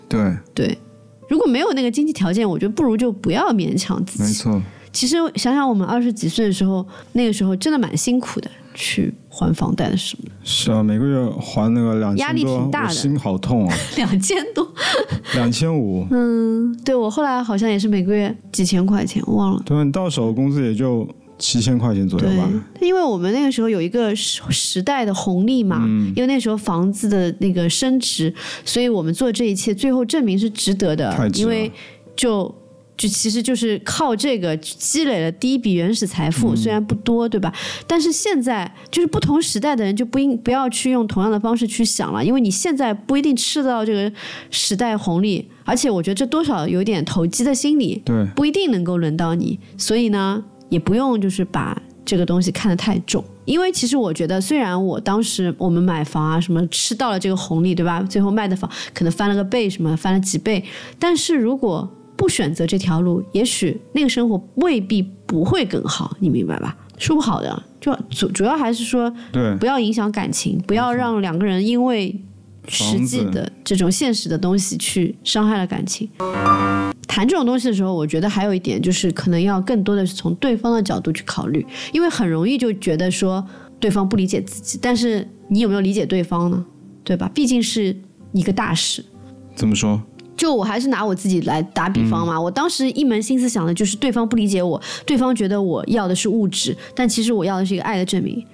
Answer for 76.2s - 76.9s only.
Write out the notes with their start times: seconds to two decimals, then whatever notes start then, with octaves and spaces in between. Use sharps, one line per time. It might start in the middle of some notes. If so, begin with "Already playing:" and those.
Already playing: F#3 C#6
76.33 G2
76.46 D6
76.59 G2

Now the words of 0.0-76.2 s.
对对，如果没有那个经济条件，我觉得不如就不要勉强自己。没错。其实想想我们二十几岁的时候，那个时候真的蛮辛苦的，去还房贷的什么的。是啊，每个月还那个两千多，压力挺大的，心好痛啊。两千多，两千五。嗯，对我后来好像也是每个月几千块钱，忘了。对，你到手工资也就。七千块钱左右吧，因为我们那个时候有一个时时代的红利嘛，因为那时候房子的那个升值，所以我们做这一切最后证明是值得的，因为就就其实就是靠这个积累了第一笔原始财富，虽然不多，对吧？但是现在就是不同时代的人就不应不要去用同样的方式去想了，因为你现在不一定吃得到这个时代红利，而且我觉得这多少有点投机的心理，对，不一定能够轮到你，所以呢。也不用就是把这个东西看得太重，因为其实我觉得，虽然我当时我们买房啊什么吃到了这个红利，对吧？最后卖的房可能翻了个倍，什么翻了几倍，但是如果不选择这条路，也许那个生活未必不会更好，你明白吧？说不好的，就主主要还是说对不要影响感情，不要让两个人因为实际的这种现实的东西去伤害了感情。